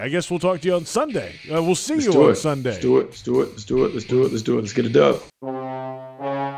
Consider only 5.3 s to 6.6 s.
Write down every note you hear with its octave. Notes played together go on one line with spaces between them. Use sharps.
C3
C#3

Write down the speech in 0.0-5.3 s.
I guess we'll talk to you on Sunday. Uh, we'll see Let's you on it. Sunday. Let's do it. Let's do it. Let's do it. Let's do it. Let's do it. Let's get a dub.